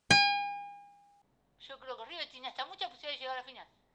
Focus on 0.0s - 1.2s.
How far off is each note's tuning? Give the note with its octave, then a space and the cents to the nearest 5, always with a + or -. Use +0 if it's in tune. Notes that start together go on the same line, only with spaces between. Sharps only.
G#5 -40